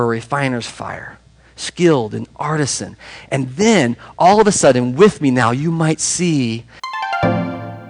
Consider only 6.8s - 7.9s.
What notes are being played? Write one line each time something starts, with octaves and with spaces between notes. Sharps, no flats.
C6
A5
G5
F5
A2 F3 C4 D5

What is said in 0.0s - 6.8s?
a refiner's fire, skilled and artisan. And then all of a sudden, with me now, you might see